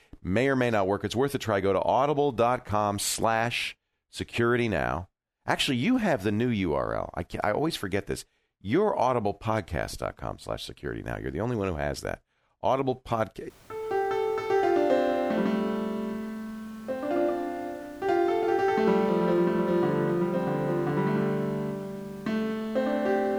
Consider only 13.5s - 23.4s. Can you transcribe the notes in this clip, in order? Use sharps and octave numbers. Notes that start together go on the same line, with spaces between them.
A4
G4
A4
A4
G4
F4
D4
C4
A3
G3
A3
C4
D4
F4
D4
D4
G4
F4
A4
F4
G4
G4
A4
A3
G3
F3
G3
F3
G3
A3
G3
F3
D3
F3
F3
G3
C4
D3
F3
D3
G3
A3
G3
A3
C4
D4
G4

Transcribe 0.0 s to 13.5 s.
may or may not work. It's worth a try. Go to audible.com/slash security now. Actually, you have the new URL. I, I always forget this. you're audiblepodcast.com slash security now. You're the only one who has that. Audible podcast.